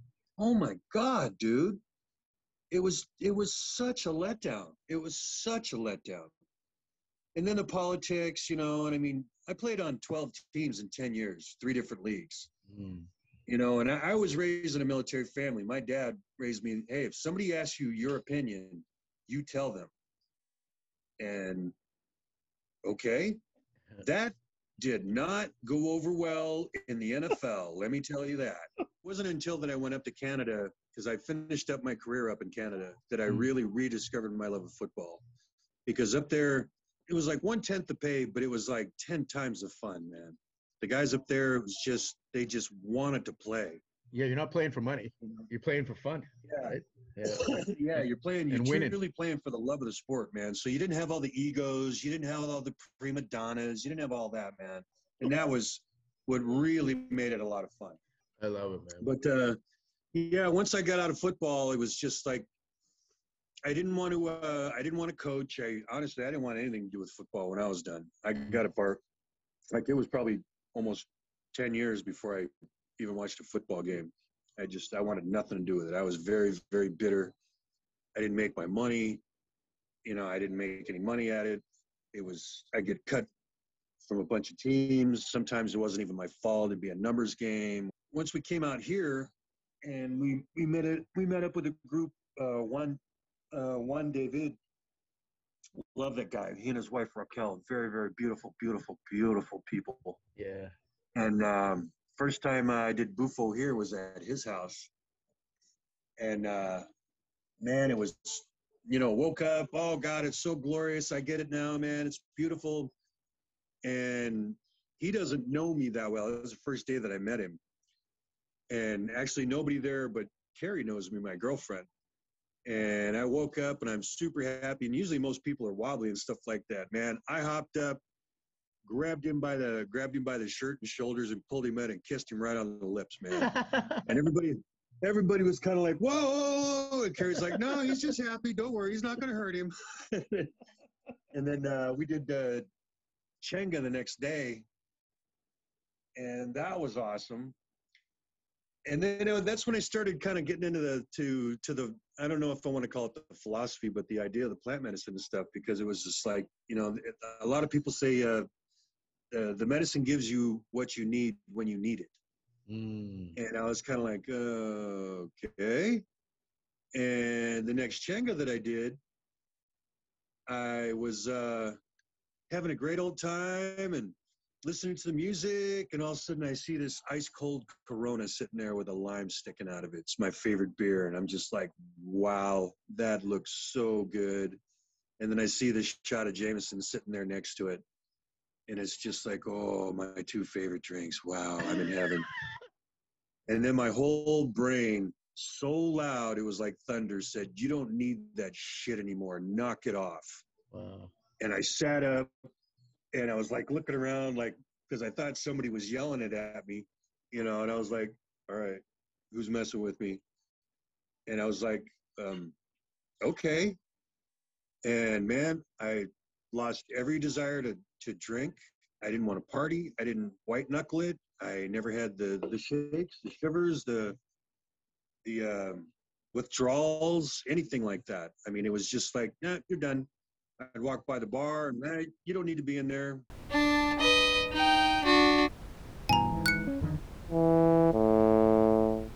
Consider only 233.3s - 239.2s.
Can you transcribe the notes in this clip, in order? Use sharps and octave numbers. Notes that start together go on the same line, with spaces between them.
D4 A5
B4 D#5
D#4 G5
D4 F#4
G2 B2 E3 G#5 A#5
G#1 G#2 E3
F#6 C#7
C#4
F2 D3 D#3
E3
A2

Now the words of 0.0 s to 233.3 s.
oh my god, dude it was it was such a letdown. It was such a letdown. And then the politics, you know, and I mean, I played on 12 teams in 10 years, three different leagues, Mm. you know, and I, I was raised in a military family. My dad raised me, hey, if somebody asks you your opinion, you tell them. And okay, that did not go over well in the NFL. let me tell you that. It wasn't until that I went up to Canada because I finished up my career up in Canada that I Mm. really rediscovered my love of football. Because up there, it was like one tenth the pay, but it was like ten times the fun, man. The guys up there it was just they just wanted to play. Yeah, you're not playing for money. You're playing for fun. Yeah. Right? Yeah. yeah, you're playing. You're really playing for the love of the sport, man. So you didn't have all the egos. You didn't have all the prima donnas. You didn't have all that, man. And that was what really made it a lot of fun. I love it, man. But uh, yeah, once I got out of football, it was just like I didn't want to. Uh, I didn't want to coach. I honestly, I didn't want anything to do with football when I was done. I got apart. Like it was probably almost ten years before I even watched a football game. I just I wanted nothing to do with it. I was very very bitter. I didn't make my money. You know, I didn't make any money at it. It was I get cut from a bunch of teams. Sometimes it wasn't even my fault. It'd be a numbers game. Once we came out here, and we we met it we met up with a group. Uh, one uh, one David. Love that guy. He and his wife Raquel. Very very beautiful, beautiful, beautiful people. Yeah. And um, first time I did Bufo here was at his house. And uh, man, it was, you know, woke up. Oh God, it's so glorious. I get it now, man. It's beautiful. And he doesn't know me that well. It was the first day that I met him. And actually, nobody there but Carrie knows me, my girlfriend. And I woke up and I'm super happy. And usually, most people are wobbly and stuff like that. Man, I hopped up, grabbed him by the grabbed him by the shirt and shoulders and pulled him out and kissed him right on the lips, man. and everybody everybody was kind of like, whoa. And Carrie's like, no, he's just happy. Don't worry, he's not going to hurt him. and then uh, we did uh, Changa the next day, and that was awesome. And then uh, that's when I started kind of getting into the to to the I don't know if I want to call it the philosophy, but the idea of the plant medicine and stuff because it was just like you know a lot of people say uh, uh, the medicine gives you what you need when you need it. Mm. And I was kind of like, uh, okay. And the next Changa that I did, I was uh, having a great old time and listening to the music. And all of a sudden, I see this ice cold Corona sitting there with a lime sticking out of it. It's my favorite beer. And I'm just like, wow, that looks so good. And then I see this shot of Jameson sitting there next to it. And it's just like, oh, my two favorite drinks. Wow, I'm in heaven. And then my whole brain, so loud, it was like thunder, said, You don't need that shit anymore. Knock it off. Wow. And I sat up and I was like looking around, like, because I thought somebody was yelling it at me, you know, and I was like, All right, who's messing with me? And I was like, um, Okay. And man, I lost every desire to, to drink. I didn't want to party. I didn't white knuckle it. I never had the the shakes, the shivers, the the um, withdrawals, anything like that. I mean, it was just like, nah, you're done. I'd walk by the bar and you don't need to be in there.